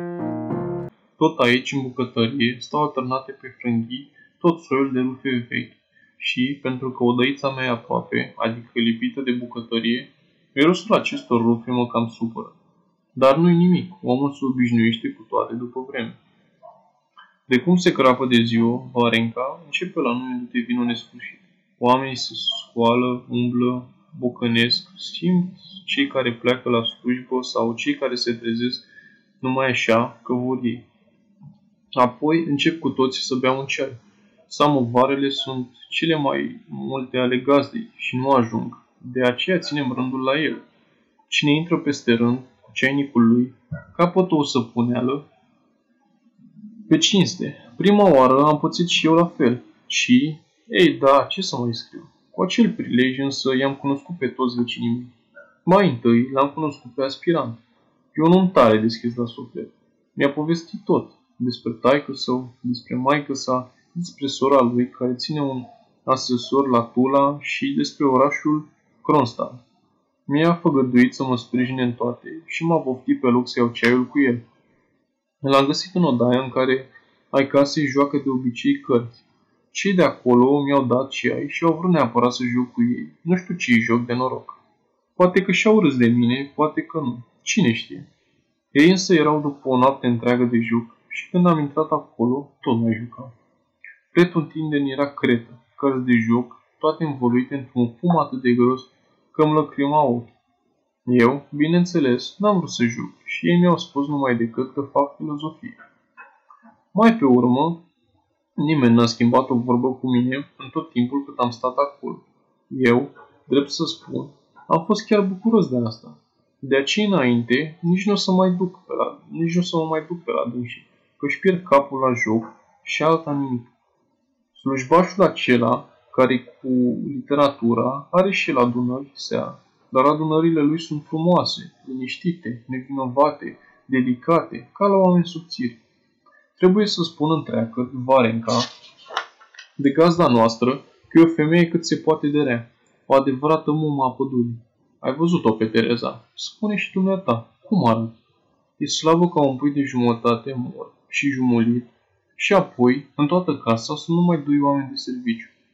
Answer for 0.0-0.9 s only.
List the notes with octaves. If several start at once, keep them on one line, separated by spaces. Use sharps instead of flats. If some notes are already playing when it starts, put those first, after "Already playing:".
Already playing: F3
A#2 D#4
C#2 F3 F4